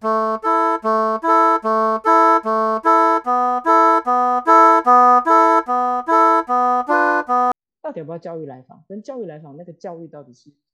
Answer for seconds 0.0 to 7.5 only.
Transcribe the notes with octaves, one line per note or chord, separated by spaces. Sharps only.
A3
E4 A4
A3
E4 A4
A3
E4 A4
A3
E4 A4
B3
E4 A4
B3
E4 A4
B3
E4 A4
B3
E4 A4
B3
D4 F4 B4
B3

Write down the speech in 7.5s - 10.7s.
到底要不要教育来访？跟教育来访那个教育到底是